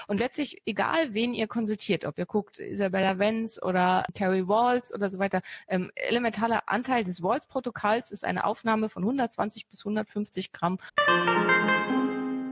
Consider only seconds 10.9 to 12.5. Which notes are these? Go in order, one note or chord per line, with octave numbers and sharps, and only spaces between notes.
D5
F3 C5
A#4
G#3
C5
G#3
C5
C4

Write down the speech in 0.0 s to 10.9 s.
Und letztlich, egal wen ihr konsultiert, ob ihr guckt, Isabella Wenz oder Terry Walls oder so weiter, ähm, elementarer Anteil des Walls-Protokolls ist eine Aufnahme von 120 bis 150 Gramm